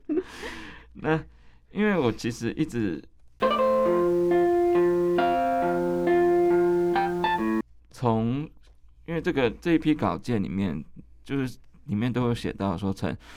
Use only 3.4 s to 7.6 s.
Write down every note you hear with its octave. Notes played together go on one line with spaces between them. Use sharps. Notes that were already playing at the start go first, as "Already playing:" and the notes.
A3 C5
D5
C5
F3
F4
F3
C4 F5
F3
F4
F3
F3 G5
A5
A2